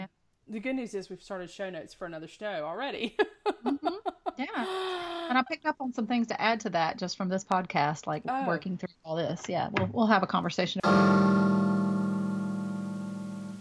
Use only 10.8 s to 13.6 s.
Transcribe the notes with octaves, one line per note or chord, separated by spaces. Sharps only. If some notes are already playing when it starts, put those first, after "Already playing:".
A2 D#3 F3 G3